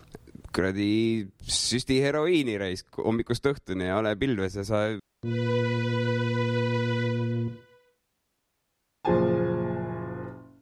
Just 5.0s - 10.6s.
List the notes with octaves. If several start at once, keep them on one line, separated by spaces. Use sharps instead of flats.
A#2 B4
F#1 A#2 F3 G#4 G#5 A5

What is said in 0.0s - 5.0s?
kuradi süsti heroiini raisk hommikust õhtuni ja ole pilves ja sa,